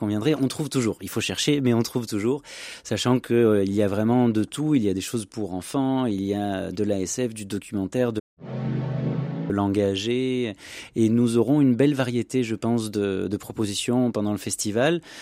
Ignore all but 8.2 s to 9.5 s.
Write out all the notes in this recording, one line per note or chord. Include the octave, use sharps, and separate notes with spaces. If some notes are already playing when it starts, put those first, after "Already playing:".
E2 C3 D#3 F#3 A3
E2 C#3 E3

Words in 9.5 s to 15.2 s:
l'engagé, et nous aurons une belle variété, je pense, de, de propositions pendant le festival.